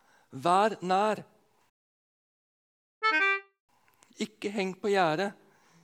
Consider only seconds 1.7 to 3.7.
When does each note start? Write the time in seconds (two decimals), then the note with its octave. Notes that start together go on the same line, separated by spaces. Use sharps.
3.03 A4
3.12 D#4
3.20 G4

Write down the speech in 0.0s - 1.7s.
Vær nær.